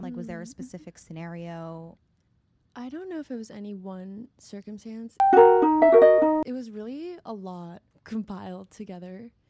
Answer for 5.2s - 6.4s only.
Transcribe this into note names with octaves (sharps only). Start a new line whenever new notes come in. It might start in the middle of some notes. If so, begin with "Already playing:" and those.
Already playing: G5
F#4 A#4
D#4
E5
F#4 A#4
D#5
D#4